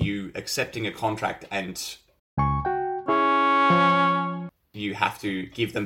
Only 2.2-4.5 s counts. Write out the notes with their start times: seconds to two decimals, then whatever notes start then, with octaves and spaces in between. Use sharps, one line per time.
2.38 C#2 G#5 C#6
2.65 F#4 G5
3.08 C#4 E4 G#4
3.70 F3